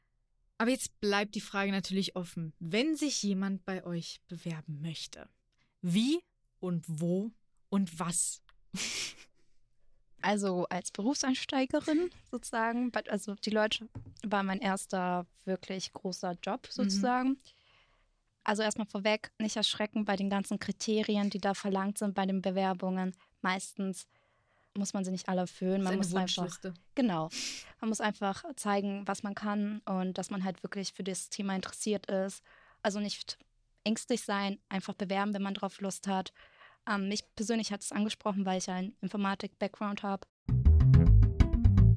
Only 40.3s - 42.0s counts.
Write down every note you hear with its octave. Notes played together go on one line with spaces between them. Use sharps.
B1
D#2
C3
E2
G#1
D#2
E4
A#3
G2
A1